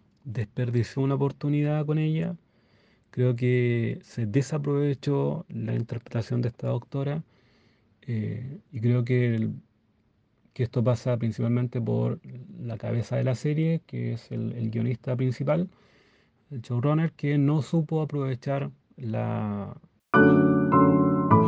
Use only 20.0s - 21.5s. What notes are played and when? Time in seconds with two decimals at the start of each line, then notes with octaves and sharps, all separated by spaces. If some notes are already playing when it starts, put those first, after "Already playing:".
20.14 F#2 D3 F#3 A3 D6 F#6
20.72 F#2 D3 F#3 A3 C6 E6
21.30 A2 E3 A3 B5 D6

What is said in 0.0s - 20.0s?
desperdició una oportunidad con ella. Creo que se desaprovechó la interpretación de esta doctora. eh, y creo que, el- que esto pasa principalmente por la cabeza de la serie, que es el, guionista principal, el showrunner, que no supo aprovechar la-